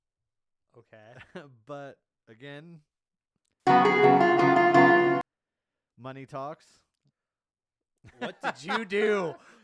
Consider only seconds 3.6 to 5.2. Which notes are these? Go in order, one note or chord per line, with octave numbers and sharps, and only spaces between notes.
C#3 F#3 B3 F#4
G#4
C#3 F#3 B3
F4
C#3 F#3 B3 F4
F4
C#3 F#3 B3 F4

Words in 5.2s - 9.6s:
money talks. What did you do?